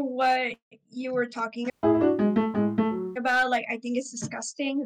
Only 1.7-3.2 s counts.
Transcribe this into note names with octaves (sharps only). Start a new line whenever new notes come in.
A2 E4 G#4
E4
D4 F#4
F#3 G#3
A3
A2 G#3
A3
F#3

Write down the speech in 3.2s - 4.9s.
about, like I think it's disgusting.